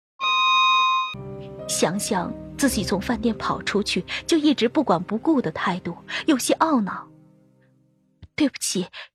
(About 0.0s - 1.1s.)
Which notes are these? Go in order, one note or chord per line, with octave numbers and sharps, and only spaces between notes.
C6 D#6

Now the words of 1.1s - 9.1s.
想想。自己从饭店跑出去，就一直不管不顾的态度，有些懊恼。对不起，